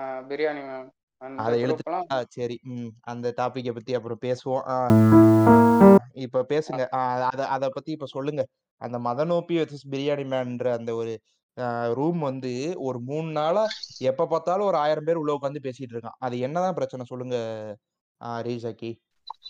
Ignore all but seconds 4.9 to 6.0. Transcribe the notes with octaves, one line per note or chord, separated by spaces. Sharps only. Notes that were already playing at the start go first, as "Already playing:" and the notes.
Already playing: A2
E4
A#3
G3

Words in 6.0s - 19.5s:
இப்ப பேசுங்க. அத அத பத்தி இப்ப சொல்லுங்க. அந்த மதனோப்பி வர்சஸ் பிரியாணி மேன்ற அந்த ஒரு ரூம் வந்து ஒரு மூணு நாளா எப்ப பார்த்தாலும் ஒரு ஆயிரம் பேர் உள்ள உட்காந்து பேசிட்டு இருக்கான். அது என்னதான் பிரச்சனை சொல்லுங்க ரீசாக்கி